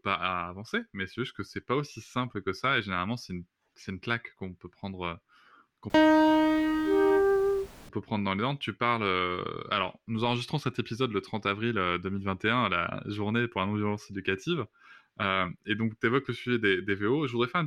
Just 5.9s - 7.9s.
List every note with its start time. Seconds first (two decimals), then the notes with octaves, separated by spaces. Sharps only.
5.94 D#4
6.86 G4